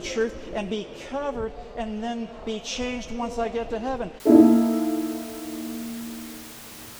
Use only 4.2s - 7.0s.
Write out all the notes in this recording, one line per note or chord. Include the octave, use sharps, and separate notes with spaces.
A#3 D#4 E4 A4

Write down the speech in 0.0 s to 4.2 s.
truth and be covered and then be changed once I get to heaven.